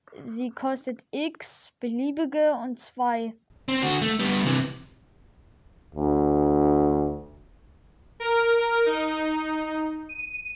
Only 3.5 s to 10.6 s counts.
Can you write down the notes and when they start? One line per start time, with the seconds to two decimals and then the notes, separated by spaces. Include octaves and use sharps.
3.68 C4
3.83 D3 F#4
4.02 A3
4.19 G3 B3
4.46 C3 E3
5.95 D2
8.20 A#4
8.86 D#4
10.09 D#7